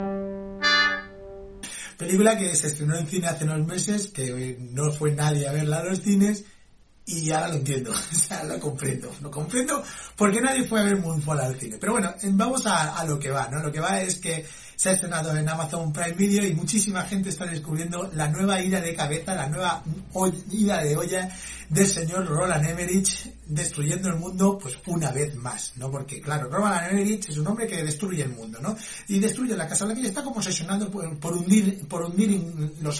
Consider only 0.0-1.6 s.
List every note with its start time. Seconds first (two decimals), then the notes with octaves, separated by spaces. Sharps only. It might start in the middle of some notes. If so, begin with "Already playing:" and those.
Already playing: G3
0.60 D4 G#4 D5